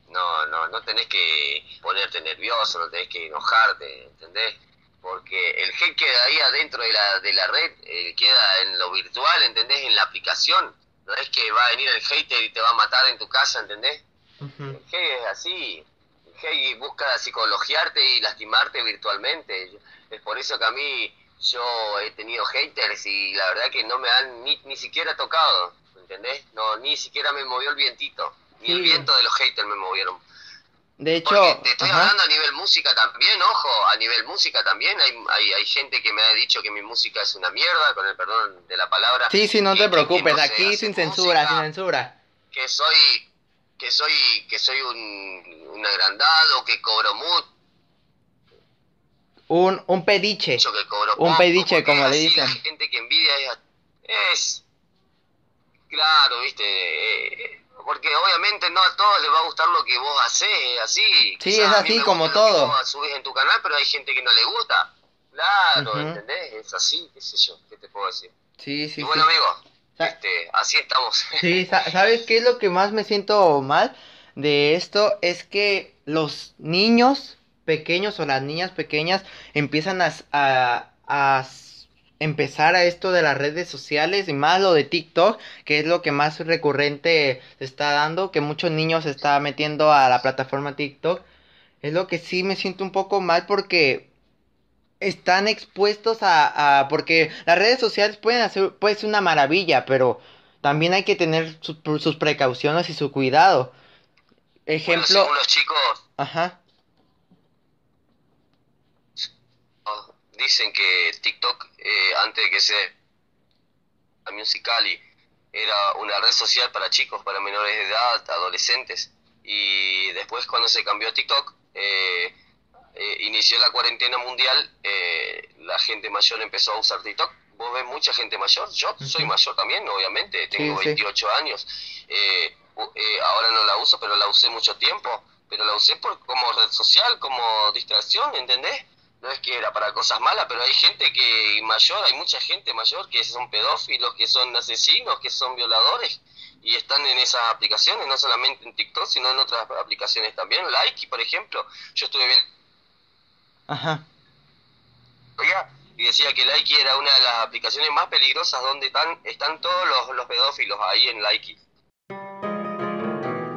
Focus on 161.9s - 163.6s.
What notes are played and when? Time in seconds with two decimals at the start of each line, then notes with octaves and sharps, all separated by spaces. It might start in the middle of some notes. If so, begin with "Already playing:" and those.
162.10 G3
162.43 F3 G3 G#3 D#5
162.65 D#5
162.79 F3 G#3 D5
163.00 A2 D#3
163.23 B2 E3 G4